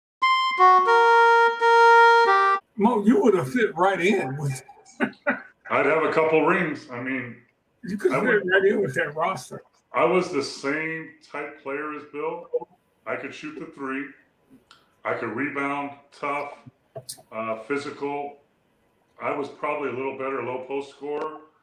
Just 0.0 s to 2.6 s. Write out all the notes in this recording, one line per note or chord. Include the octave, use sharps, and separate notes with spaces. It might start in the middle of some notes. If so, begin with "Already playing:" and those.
C6
F#4
A#4
A#4
G4